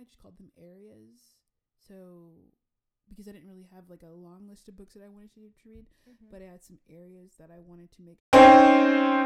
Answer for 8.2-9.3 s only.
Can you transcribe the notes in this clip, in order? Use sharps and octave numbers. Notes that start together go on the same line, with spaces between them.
C4 C#4 D#4 C5 G5